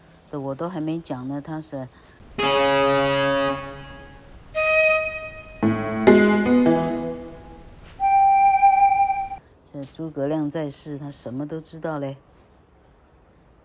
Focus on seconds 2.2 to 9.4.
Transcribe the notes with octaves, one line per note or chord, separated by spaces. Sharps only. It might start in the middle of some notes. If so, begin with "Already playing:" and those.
C#4 G#4
D#5
A2
G#3
B3
E3
G5